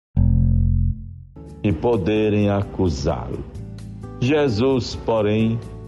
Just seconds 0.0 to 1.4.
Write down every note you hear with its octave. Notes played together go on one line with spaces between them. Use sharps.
F1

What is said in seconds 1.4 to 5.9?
e poderem acusá-lo. Jesus, porém,